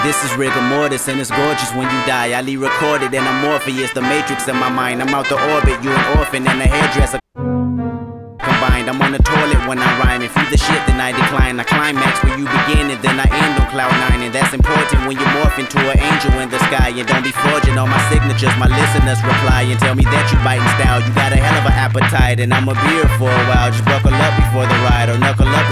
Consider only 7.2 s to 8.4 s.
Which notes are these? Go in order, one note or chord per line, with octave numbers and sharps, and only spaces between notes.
F#2 C#3 B3
G#2 A#3